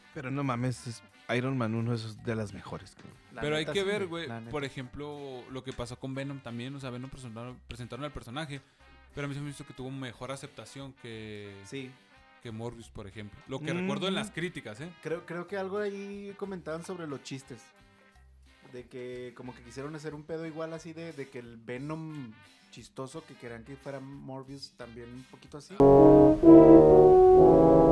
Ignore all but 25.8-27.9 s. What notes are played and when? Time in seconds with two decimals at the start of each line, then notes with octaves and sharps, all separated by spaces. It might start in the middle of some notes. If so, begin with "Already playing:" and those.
Already playing: F#2 C#3
25.99 D#4
26.44 D#2 D#3 E4
26.89 F#4
27.33 D#2 C#3 E3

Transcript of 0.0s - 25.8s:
Pero no mames, es Iron Man 1 es de las mejores. La pero hay que ver, güey, por ejemplo, lo que pasó con Venom también. O sea, Venom presentaron, presentaron al personaje. Pero a mí se me hizo que tuvo mejor aceptación que, Sí, que Morbius, por ejemplo. Lo que Mm. recuerdo en las críticas, ¿eh? Creo, creo que algo ahí comentaban sobre los chistes. De que como que quisieron hacer un pedo igual así de, de que el Venom chistoso que querían que fuera Morbius también un poquito así.